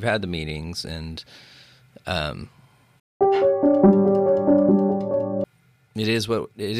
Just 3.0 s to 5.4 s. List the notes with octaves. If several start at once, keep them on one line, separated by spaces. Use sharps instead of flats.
G4
C#5
D4
G3
G4
C#5
D4
G3
G4
C#5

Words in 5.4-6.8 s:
it is what it